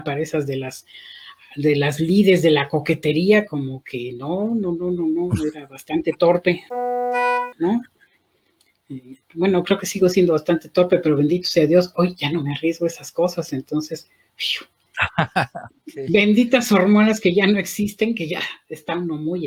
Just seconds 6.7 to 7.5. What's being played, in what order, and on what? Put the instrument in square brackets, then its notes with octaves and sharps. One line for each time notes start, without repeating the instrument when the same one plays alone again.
[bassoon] B3
[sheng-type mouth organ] B4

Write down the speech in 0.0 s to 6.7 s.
para esas de las de las lides de la coquetería, como que no, no, no, no, no, era bastante torpe,